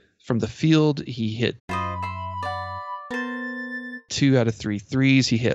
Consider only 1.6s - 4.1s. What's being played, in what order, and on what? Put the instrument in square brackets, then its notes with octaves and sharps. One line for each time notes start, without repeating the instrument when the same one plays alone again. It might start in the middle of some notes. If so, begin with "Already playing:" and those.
[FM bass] F#2 [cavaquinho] F4 C5 D#5 [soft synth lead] B5
[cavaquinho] E5 C6
D5 F#5
[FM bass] B3 [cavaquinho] A#4 C5 [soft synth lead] A6